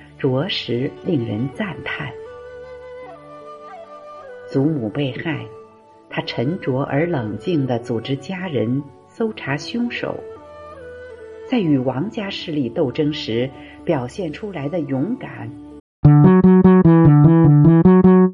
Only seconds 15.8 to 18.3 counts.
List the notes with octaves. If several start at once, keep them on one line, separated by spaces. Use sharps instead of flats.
D3
F#3
F#3
F#3
E3
D3
E3
D3
E3
F#3
F#3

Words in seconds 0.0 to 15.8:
着实令人赞叹。祖母被害，他沉着而冷静地组织家人搜查凶手，在与王家势力斗争时表现出来的勇敢，